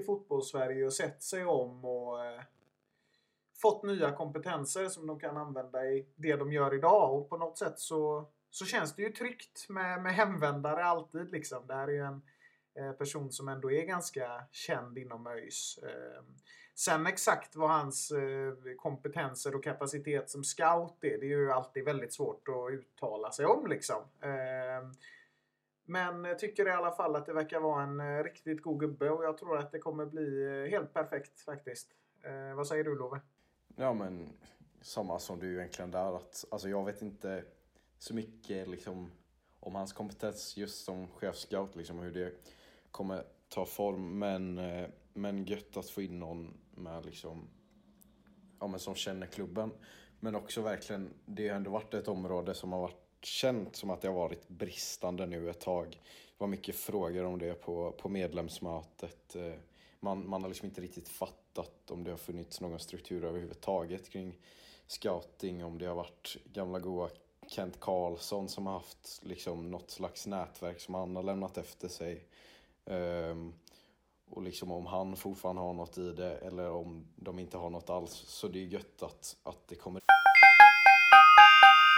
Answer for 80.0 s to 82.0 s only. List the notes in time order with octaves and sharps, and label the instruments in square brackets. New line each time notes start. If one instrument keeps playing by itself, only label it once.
[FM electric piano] G5 [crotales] F6
[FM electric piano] G5
[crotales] C7 D#7
[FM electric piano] G5
[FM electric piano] G#5 [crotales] F6
[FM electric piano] G5 [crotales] D#7
[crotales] C7
[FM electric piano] G5 [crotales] D#6
[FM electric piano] G#5 [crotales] G6 D7 F7
[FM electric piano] G5 [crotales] D#6